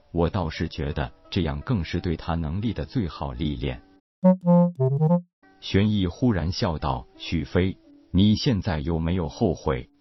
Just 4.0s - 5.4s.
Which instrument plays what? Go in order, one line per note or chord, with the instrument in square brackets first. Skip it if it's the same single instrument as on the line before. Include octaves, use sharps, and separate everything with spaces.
[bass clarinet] F#3
F3
C3
C#3
D#3
F3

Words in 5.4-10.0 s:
玄毅忽然笑道：“许飞，你现在有没有后悔？